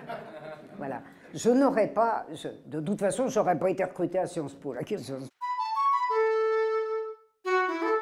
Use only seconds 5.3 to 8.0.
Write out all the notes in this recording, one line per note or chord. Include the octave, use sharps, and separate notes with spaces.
B5
A5
C#6
B5
A4
F#4
E4
A4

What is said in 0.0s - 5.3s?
Voilà. Je n'aurais pas, de toute façon, je n'aurais pas été recruté à Sciences Po, la question ne se